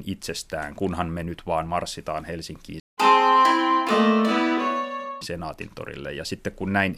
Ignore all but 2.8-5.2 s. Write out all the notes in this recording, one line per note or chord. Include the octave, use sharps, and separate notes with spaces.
C4 G#4 A5 C6 D#6
E4
A3 A#3 F4 D5 D#5
B3 E4 D5
C#5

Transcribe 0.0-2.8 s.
itsestään, kunhan me nyt vaan marssitaan Helsinkiin